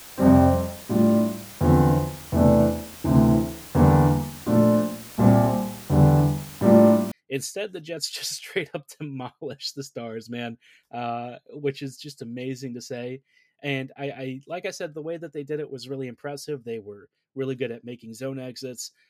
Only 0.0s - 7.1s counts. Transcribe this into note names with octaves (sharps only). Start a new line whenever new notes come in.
F2 C3 G3 C4
A2 G3 D4 F4
E2 D3 F3 C4
E2 C3 E3 A3 D4
D2 C3 E3
E2 D3 G3 A#3
A#2 F3 A3 D4 F4
C2 A#2 G3 C4
E2 D3 G3
A2 G3 A#3 D4 F4